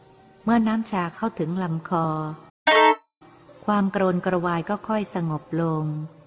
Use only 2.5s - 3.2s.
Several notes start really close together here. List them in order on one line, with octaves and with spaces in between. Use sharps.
D#4 A3 A4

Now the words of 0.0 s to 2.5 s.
เมื่อน้ำชาเข้าถึงลำคอ